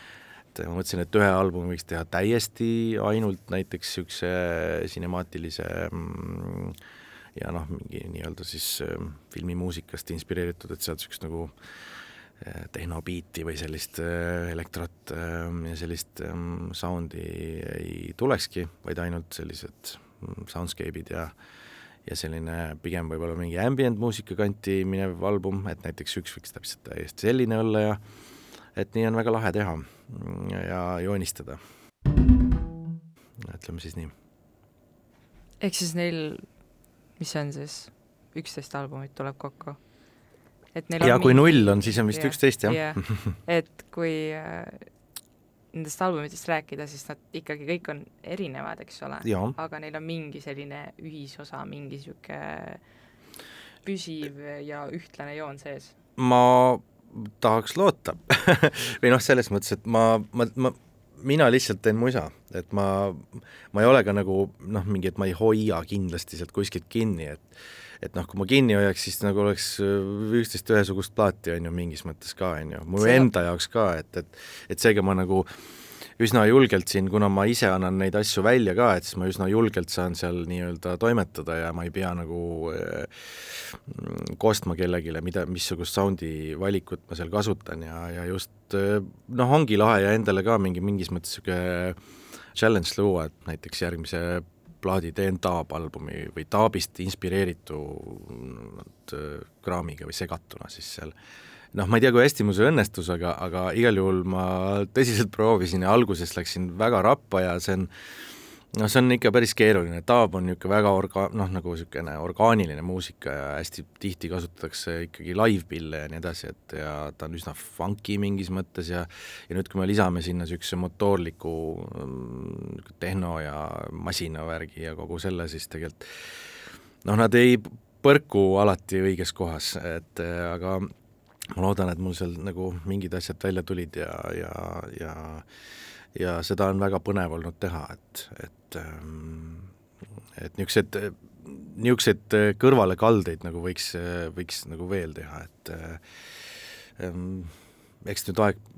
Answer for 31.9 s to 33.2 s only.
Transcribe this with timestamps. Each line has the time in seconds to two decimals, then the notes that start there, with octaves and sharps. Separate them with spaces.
32.06 D3
32.17 B3
32.29 B3
32.40 E3
32.51 E3